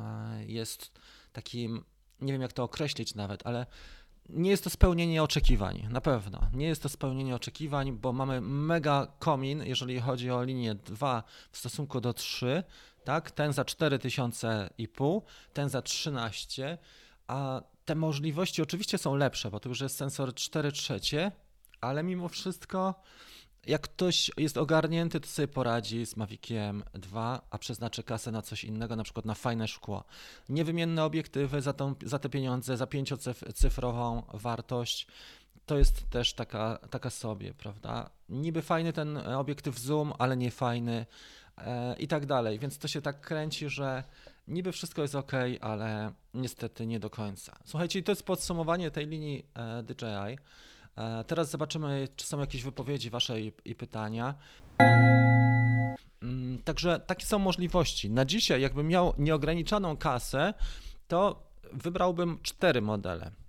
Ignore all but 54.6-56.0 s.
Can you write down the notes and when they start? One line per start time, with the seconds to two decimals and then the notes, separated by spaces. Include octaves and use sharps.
54.80 A#2 C4 F5 G#5 B6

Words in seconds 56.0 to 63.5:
Mm, także takie są możliwości. Na dzisiaj, jakbym miał nieograniczoną kasę, to wybrałbym cztery modele.